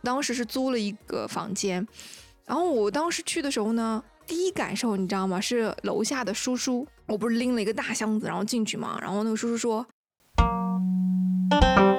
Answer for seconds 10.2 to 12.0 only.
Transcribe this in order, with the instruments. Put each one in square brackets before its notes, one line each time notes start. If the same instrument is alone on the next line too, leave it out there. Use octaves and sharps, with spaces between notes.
[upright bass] F#3 [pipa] A#3
[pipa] D4
[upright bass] F#3 [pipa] C4
[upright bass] G3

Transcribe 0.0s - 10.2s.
当时是租了一个房间，然后我当时去的时候呢，第一感受你知道吗？是楼下的叔叔，我不是拎了一个大箱子然后进去嘛，然后那个叔叔说